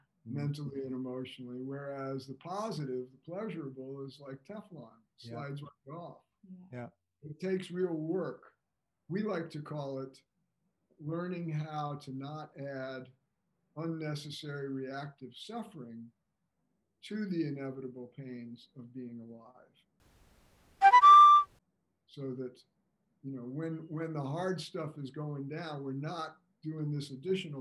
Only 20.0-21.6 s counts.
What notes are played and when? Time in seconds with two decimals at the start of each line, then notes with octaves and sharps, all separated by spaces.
20.82 G5
20.92 B5
21.02 D6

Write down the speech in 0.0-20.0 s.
mentally and emotionally, whereas the positive, the pleasurable, is like Teflon, Yeah. slides right off. Yeah, It takes real work. We like to call it learning how to not add unnecessary reactive suffering to the inevitable pains of being alive.